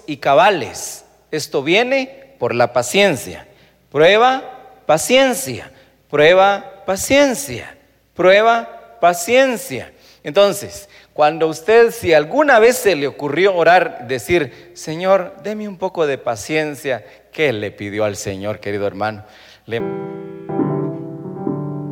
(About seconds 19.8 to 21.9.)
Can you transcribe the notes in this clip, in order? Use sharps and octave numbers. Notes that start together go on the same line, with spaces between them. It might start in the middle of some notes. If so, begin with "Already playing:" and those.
Already playing: E3 G3
E3 G3
D3 F#3
C3 E3
F#3
G3
D3 F#3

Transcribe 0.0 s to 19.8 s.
y cabales. Esto viene por la paciencia. Prueba, paciencia. Prueba, paciencia. Prueba, paciencia. Entonces, cuando usted, si alguna vez se le ocurrió orar, decir, Señor, deme un poco de paciencia, ¿qué le pidió al Señor, querido hermano? Le